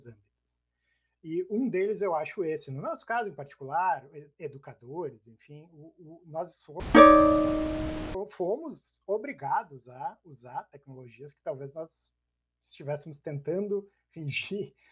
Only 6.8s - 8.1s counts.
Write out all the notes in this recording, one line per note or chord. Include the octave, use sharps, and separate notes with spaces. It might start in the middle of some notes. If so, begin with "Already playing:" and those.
D#4 C#5 D5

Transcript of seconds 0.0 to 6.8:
âmbitos. E um deles eu acho esse. No nosso caso em particular, educadores, enfim, o, o, nós